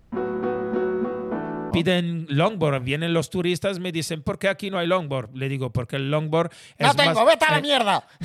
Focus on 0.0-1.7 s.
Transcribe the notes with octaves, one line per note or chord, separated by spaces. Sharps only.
A2 F#3 B3 F#4
A2 F#3 B3 F#4
A2 F#3 B3 F#4
A2 F#3 B3 F#4
E3 A3 D4 F#4